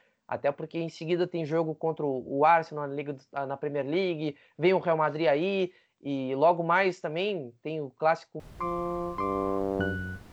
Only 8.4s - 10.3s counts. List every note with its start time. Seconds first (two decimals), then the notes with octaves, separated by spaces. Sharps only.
8.61 F3 C6 D6
9.18 G2 C6 D6
9.79 F#2 F#6